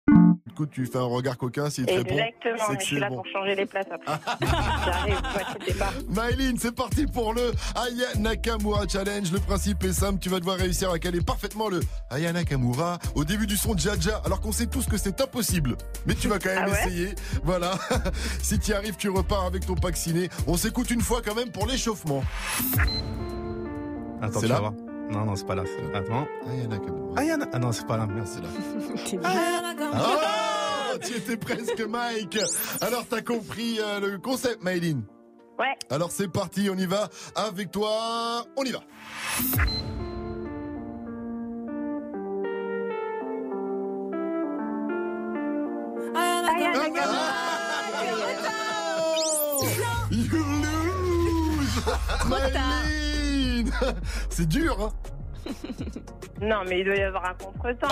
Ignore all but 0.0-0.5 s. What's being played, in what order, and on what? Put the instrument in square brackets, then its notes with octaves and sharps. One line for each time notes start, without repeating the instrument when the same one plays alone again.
[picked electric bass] D4
A3
F3